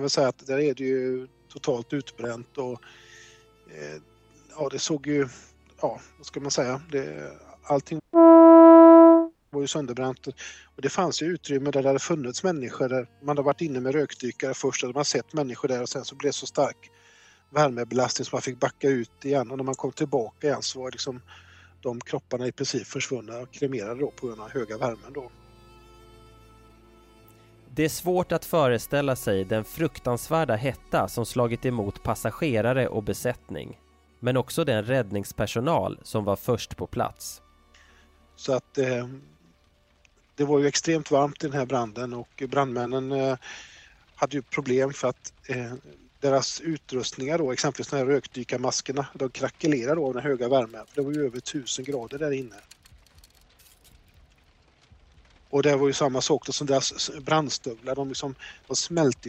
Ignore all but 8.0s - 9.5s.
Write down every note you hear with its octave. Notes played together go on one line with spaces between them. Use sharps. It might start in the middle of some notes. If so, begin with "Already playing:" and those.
E4